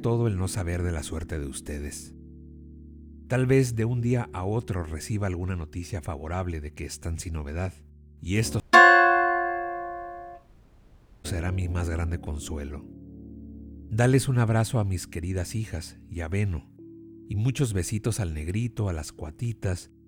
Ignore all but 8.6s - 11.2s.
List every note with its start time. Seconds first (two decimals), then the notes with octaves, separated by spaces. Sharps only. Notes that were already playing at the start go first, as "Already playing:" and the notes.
8.73 F4 C5 C#5 F#5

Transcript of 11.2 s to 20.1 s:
será mi más grande consuelo. Dales un abrazo a mis queridas hijas y a Beno, y muchos besitos al negrito, a las cuatitas,